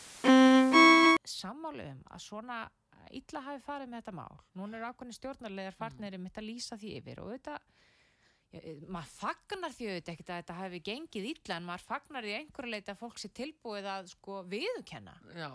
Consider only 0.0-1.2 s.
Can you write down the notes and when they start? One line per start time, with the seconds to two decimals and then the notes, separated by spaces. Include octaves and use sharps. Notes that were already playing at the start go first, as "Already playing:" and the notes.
0.24 C4
0.72 E4 C#6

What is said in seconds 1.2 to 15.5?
sammálu um að svona illa hafi farið með þetta mál, núna er ákveðin stjórnarlegar farnir um þetta að lýsa því yfir og Ég- maður fagnar því auðvitað ekkert að þetta hefði gengið illa en maður fagnar því einhverju leiti að fólk sé tilbúið að sko viðurkenna Já,